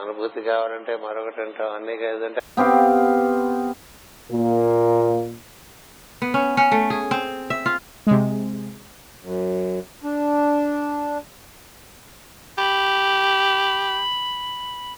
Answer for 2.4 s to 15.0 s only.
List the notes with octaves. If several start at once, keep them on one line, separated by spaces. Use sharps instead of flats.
B3 C4 G4 F5
A#2 A#3
B3
C#4
C#4
A3
G#4
C4
E5
F4
C3 G#3
F#2
D4
G4 B5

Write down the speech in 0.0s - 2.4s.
అనుభూతి కావాలంటే మరొకటి అంటాం అన్ని ఏదంటే